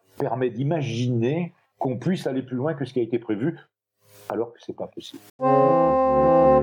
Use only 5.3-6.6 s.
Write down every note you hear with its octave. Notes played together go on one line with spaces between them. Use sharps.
C#3 C4 C5
E3
D2
D2
E3
D2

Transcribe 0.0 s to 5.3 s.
permet d'imaginer qu'on puisse aller plus loin que ce qui a été prévu alors que c'est pas possible.